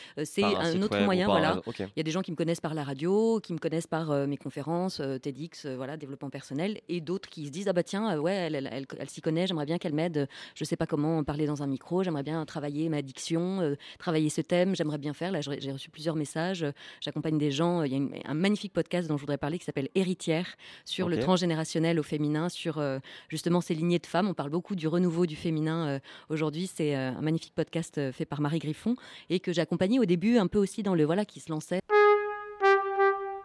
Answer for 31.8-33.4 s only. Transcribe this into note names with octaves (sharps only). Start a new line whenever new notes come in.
G#4
G4
G4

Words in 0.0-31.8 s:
c'est un autre moyen, un voilà. Il y a des gens qui me connaissent par la radio, qui me connaissent par mes conférences, euh, TEDx, voilà, développement personnel, et d'autres qui se disent ah bah tiens, euh, ouais, elle, elle, elle- elle s'y connaît, j'aimerais bien qu'elle m'aide. euh, Je sais pas comment parler dans un micro, j'aimerais bien travailler ma diction, euh, travailler ce thème, j'aimerais bien faire. Là, j'ai reçu plusieurs messages. euh, J'accompagne des gens. Il y a une- un magnifique podcast dont je voudrais parler qui s'appelle Héritière sur le transgénérationnel au féminin, sur euh, justement ces lignées de femmes. On parle beaucoup du renouveau du féminin euh, aujourd'hui. C'est un magnifique podcast fait par Marie Griffon et que j'ai accompagné au début un peu aussi dans le voilà qui se lançait